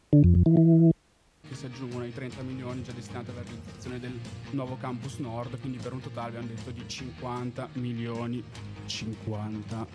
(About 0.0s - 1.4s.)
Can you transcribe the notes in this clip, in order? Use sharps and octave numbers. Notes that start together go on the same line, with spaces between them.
D3
F2
F2
E3
E3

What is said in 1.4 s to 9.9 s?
che si aggiungono ai 30 milioni già destinati alla realizzazione del nuovo campus nord, quindi per un totale abbiamo detto di 50 milioni 50